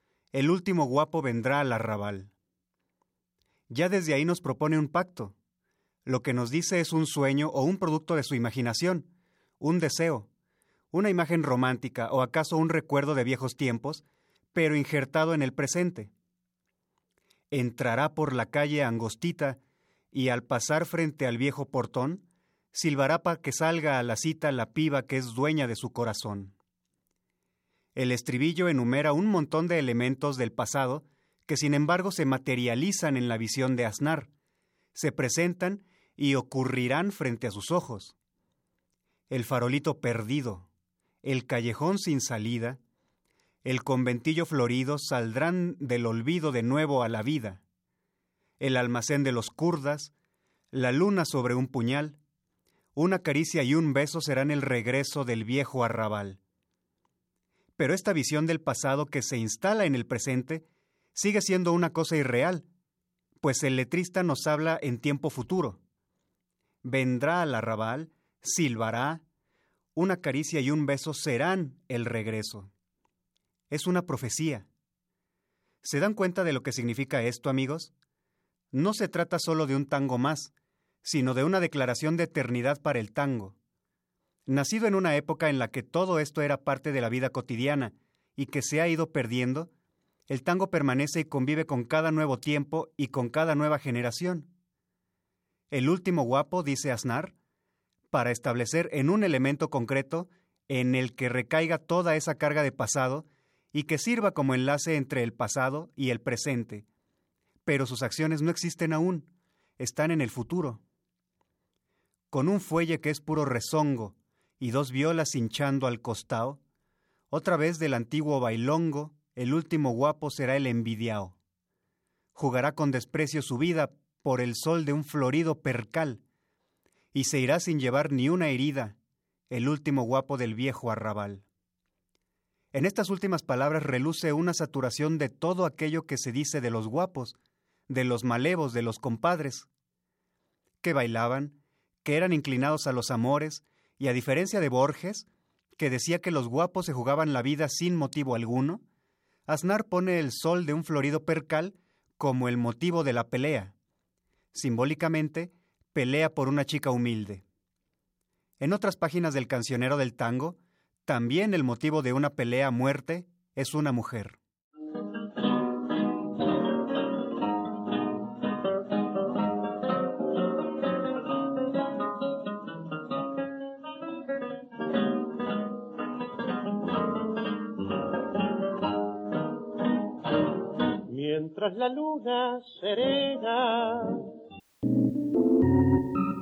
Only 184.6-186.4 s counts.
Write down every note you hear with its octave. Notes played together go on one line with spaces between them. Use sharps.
B2 G#3 A#3 C4 C#4 D#4
D4
B3 C4 E4 F4 A4
F#2 C3 C4 C#4 F#4 A#5
F#3 G3 C#4 D#6 E6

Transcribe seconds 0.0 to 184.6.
el último guapo vendrá al arrabal. Ya desde ahí nos propone un pacto. Lo que nos dice es un sueño o un producto de su imaginación, un deseo, una imagen romántica o acaso un recuerdo de viejos tiempos, pero injertado en el presente. Entrará por la calle angostita y al pasar frente al viejo portón, silbará para que salga a la cita la piba que es dueña de su corazón. El estribillo enumera un montón de elementos del pasado que sin embargo se materializan en la visión de Aznar, se presentan y ocurrirán frente a sus ojos. El farolito perdido, el callejón sin salida, el conventillo florido saldrán del olvido de nuevo a la vida. El almacén de los kurdas, la luna sobre un puñal, una caricia y un beso serán el regreso del viejo arrabal. Pero esta visión del pasado que se instala en el presente sigue siendo una cosa irreal, pues el letrista nos habla en tiempo futuro. Vendrá al arrabal, silbará, una caricia y un beso serán el regreso. Es una profecía. ¿Se dan cuenta de lo que significa esto, amigos? No se trata solo de un tango más, sino de una declaración de eternidad para el tango. Nacido en una época en la que todo esto era parte de la vida cotidiana y que se ha ido perdiendo, el tango permanece y convive con cada nuevo tiempo y con cada nueva generación. El último guapo, dice Aznar, para establecer en un elemento concreto en el que recaiga toda esa carga de pasado y que sirva como enlace entre el pasado y el presente. Pero sus acciones no existen aún, están en el futuro. Con un fuelle que es puro rezongo y dos violas hinchando al costado, otra vez del antiguo bailongo, el último guapo será el envidiao. Jugará con desprecio su vida por el sol de un florido percal, y se irá sin llevar ni una herida, el último guapo del viejo arrabal. En estas últimas palabras reluce una saturación de todo aquello que se dice de los guapos, de los malevos, de los compadres, que bailaban, que eran inclinados a los amores, y a diferencia de Borges, que decía que los guapos se jugaban la vida sin motivo alguno, Aznar pone el sol de un florido percal como el motivo de la pelea. Simbólicamente, pelea por una chica humilde. En otras páginas del cancionero del tango, también el motivo de una pelea a muerte es una mujer. Mientras la luna serena